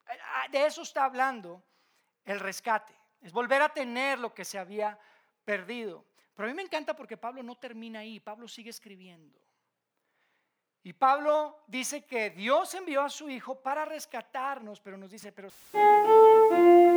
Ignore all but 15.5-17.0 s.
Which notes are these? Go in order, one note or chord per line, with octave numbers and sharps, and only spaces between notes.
G#4
A4
F4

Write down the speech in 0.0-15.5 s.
De eso está hablando el rescate. Es volver a tener lo que se había perdido. Pero a mí me encanta porque Pablo no termina ahí, Pablo sigue escribiendo. Y Pablo dice que Dios envió a su Hijo para rescatarnos, pero nos dice, pero